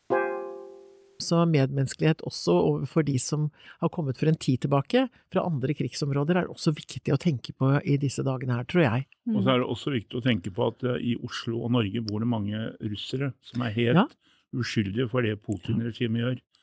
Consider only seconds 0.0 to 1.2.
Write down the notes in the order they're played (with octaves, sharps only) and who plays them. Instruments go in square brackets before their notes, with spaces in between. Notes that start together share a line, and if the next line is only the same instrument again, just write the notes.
[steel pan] F4 G4 C5 G#5